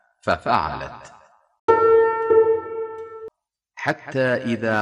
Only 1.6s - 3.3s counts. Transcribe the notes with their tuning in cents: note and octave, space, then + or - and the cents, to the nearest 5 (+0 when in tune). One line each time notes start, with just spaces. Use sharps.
A4 +40
A4 +15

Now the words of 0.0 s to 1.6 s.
ففعلت